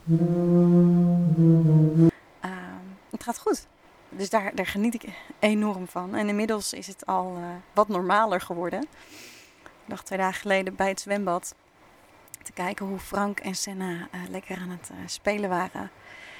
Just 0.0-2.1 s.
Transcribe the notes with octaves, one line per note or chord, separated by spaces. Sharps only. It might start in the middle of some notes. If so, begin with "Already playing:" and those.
E3
F3
D#3
E3
D#3
E3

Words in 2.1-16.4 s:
uh, het gaat goed. Dus daar, daar geniet ik enorm van. En inmiddels is het al uh, wat normaler geworden. Ik dacht twee dagen geleden bij het zwembad te kijken hoe Frank en Senna uh, lekker aan het spelen waren.